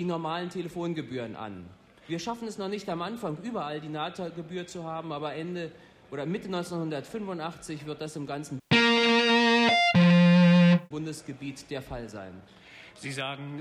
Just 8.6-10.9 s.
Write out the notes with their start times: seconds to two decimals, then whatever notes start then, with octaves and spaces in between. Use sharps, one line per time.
8.73 A#3
9.69 F5
9.95 F3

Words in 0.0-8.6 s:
normalen Telefongebühren an. Wir schaffen es noch nicht am Anfang, überall die NATA-Gebühr zu haben, aber Ende oder Mitte 1985 wird das im ganzen